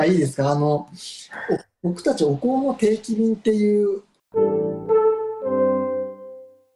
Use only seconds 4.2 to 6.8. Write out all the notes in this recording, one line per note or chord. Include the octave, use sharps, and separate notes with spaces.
A1 G2 G3 A4
A4
G2 G3 C4 C5